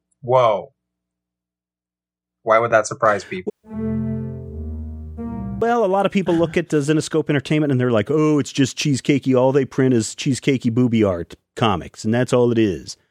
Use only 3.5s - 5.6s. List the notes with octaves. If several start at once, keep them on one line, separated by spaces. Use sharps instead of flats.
F2 C3 A3
D#2
C2 A#2 A#3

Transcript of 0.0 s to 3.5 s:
Whoa. Why would that surprise people?